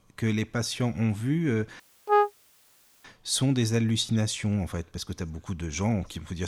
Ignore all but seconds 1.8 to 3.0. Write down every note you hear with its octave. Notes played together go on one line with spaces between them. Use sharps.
G#4